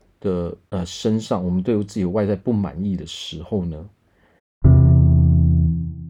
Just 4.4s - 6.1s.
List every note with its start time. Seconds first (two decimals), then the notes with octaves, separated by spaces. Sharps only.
4.64 E2 C3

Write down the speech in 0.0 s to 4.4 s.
的呃身上，我们对于自己外在不满意的时候呢，